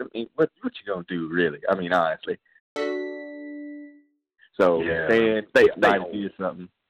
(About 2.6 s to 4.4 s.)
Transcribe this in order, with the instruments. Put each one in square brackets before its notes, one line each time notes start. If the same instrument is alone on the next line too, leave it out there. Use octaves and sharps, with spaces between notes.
[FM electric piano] D4 B6 [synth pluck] F#4 A4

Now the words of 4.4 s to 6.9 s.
So Yeah. Stan They- they might have did something.